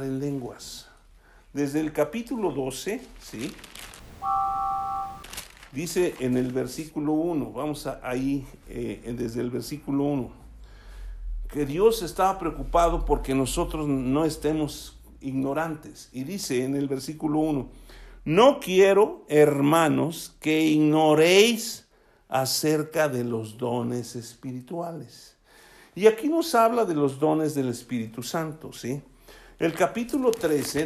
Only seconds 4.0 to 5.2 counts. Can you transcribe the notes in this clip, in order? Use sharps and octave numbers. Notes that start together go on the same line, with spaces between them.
G5 C#6 D6 E6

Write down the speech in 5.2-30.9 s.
Dice en el versículo 1, vamos a, ahí eh, desde el versículo 1, que Dios estaba preocupado porque nosotros no estemos ignorantes. Y dice en el versículo 1, no quiero, hermanos, que ignoréis acerca de los dones espirituales. Y aquí nos habla de los dones del Espíritu Santo, ¿sí? El capítulo 13